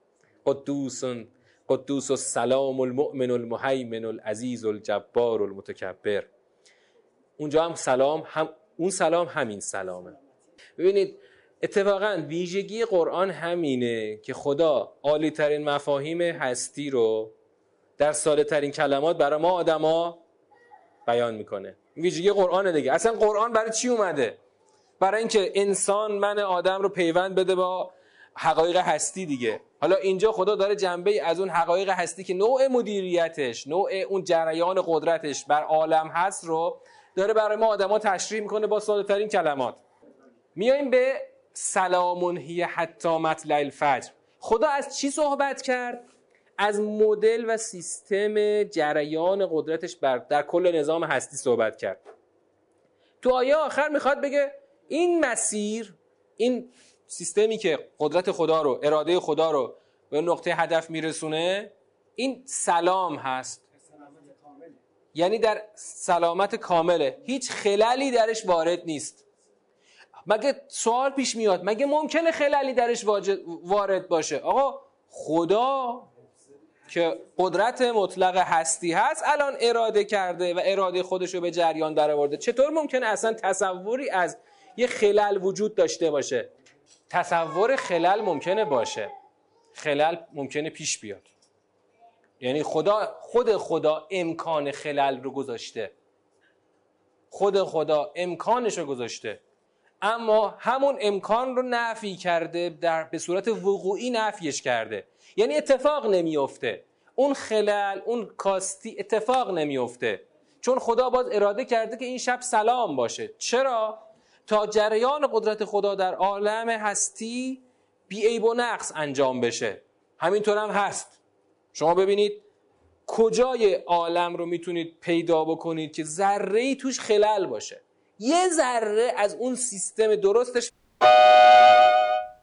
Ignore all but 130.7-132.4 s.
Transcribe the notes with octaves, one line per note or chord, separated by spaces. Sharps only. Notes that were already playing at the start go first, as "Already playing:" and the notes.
D#5 F#5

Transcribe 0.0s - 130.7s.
قدوس قدوس السلام المؤمن المهیمن العزیز الجبار المتکبر. اونجا هم سلام هم اون سلام همین سلامه. ببینید اتفاقا ویژگی قرآن همینه که خدا عالی ترین مفاهیم هستی رو در ساده ترین کلمات برای ما آدما بیان می‌کنه. ویژگی قرآن دیگه. اصلا قرآن برای چی اومده؟ برای اینکه انسان من آدم رو پیوند بده با حقایق هستی دیگه. حالا اینجا خدا داره جنبه از اون حقایق هستی که نوع مدیریتش نوع اون جریان قدرتش بر عالم هست رو داره برای ما آدما تشریح می‌کنه با ساده ترین کلمات. میایم به سلامون هی حتی مطلع الفجر. خدا از چی صحبت کرد؟ از مدل و سیستم جریان قدرتش بر در کل نظام هستی صحبت کرد. تو آیه آخر می‌خواد بگه این مسیر این سیستمی که قدرت خدا رو اراده خدا رو به نقطه هدف میرسونه این سلام هست. یعنی در سلامت کامله. هیچ خلالی درش وارد نیست. مگه سوال پیش میاد؟ مگه ممکنه خلالی درش وارد باشه؟ آقا خدا که قدرت مطلق هستی هست الان اراده کرده و اراده خودش رو به جریان در آورده چطور ممکنه اصلا تصوری از یه خلل وجود داشته باشه؟ تصور خلل ممکنه باشه. خلل ممکنه پیش بیاد. یعنی خدا خود خدا امکان خلل رو گذاشته. خود خدا امکانش رو گذاشته. اما همون امکان رو نفی کرده در به صورت وقوعی نفیش کرده. یعنی اتفاق نمیفته اون خلل اون کاستی اتفاق نمیفته چون خدا باز اراده کرده که این شب سلام باشه. چرا؟ تا جریان قدرت خدا در عالم هستی بی عیب و نقص انجام بشه. همینطور هم هست. شما ببینید کجای عالم رو می‌تونید پیدا بکنید که ذره توش خلل باشه. یه ذره از اون سیستم درستش